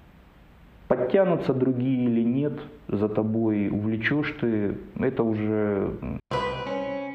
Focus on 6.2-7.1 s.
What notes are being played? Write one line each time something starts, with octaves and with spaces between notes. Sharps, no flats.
C2 C4 B4
C#4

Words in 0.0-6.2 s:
Подтянутся другие или нет за тобой, увлечешь ты, это уже